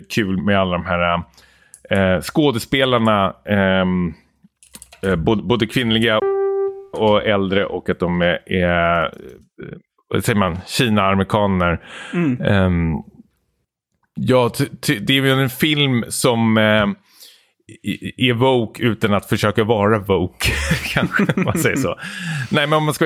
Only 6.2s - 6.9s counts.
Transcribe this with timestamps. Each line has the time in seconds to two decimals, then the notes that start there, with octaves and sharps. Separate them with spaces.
6.22 G4